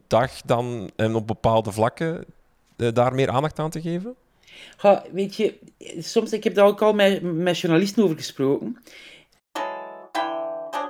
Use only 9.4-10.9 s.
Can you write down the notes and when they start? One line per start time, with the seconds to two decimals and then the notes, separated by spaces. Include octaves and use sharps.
9.55 E3 F#3 G#3 A4
10.15 D3 E3 E4 G5
10.73 F#3 D4 G#4 C5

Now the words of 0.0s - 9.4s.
dag dan en op bepaalde vlakken uh, daar meer aandacht aan te geven? Ja, weet je, soms, ik heb daar ook al met, met journalisten over gesproken.